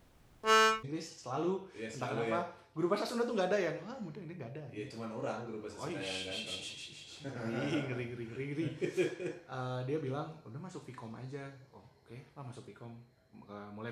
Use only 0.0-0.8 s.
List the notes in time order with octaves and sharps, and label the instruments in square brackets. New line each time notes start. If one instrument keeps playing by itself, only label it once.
[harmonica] A3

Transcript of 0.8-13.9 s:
Inggris selalu Iya, entah selalu kenapa guru bahasa Sunda tuh nggak ada yang ah muda ini nggak ada. Ya cuman orang guru bahasa Oh, Sunda iya. yang ganteng. ngeri ngeri ngeri ngeri Eh, dia bilang udah masuk Vkom aja. Oh, oke lah masuk Vkom Eh, mulai